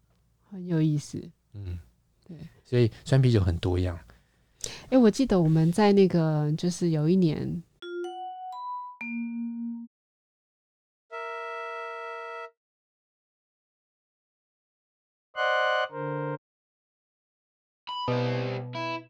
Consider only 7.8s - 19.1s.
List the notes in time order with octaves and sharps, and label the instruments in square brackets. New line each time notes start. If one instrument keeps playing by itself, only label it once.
[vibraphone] F4
F#5
B5
A#3
[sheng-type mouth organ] A#4 E5
[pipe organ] C5 D5 D#5 F#5 C6 F#6
D3 A#4 C5
[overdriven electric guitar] B5
[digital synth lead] B2 [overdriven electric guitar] G3 C5
[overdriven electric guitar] E4